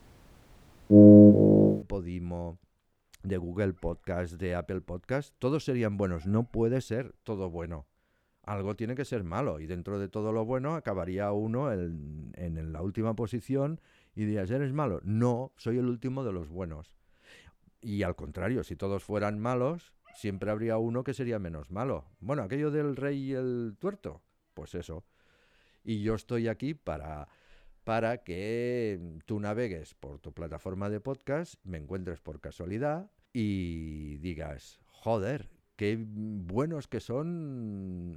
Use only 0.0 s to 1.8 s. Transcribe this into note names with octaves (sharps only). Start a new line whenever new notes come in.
G#2
G#1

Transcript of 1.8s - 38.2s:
Podimo, de Google Podcast, de Apple Podcast, todos serían buenos. No puede ser todo bueno. Algo tiene que ser malo y dentro de todo lo bueno acabaría uno en, en la última posición y dirías, ¿eres malo? No, soy el último de los buenos. Y al contrario, si todos fueran malos, siempre habría uno que sería menos malo. Bueno, aquello del rey y el tuerto, pues eso. Y yo estoy aquí para, para que tú navegues por tu plataforma de podcast, me encuentres por casualidad y digas, joder, qué buenos que son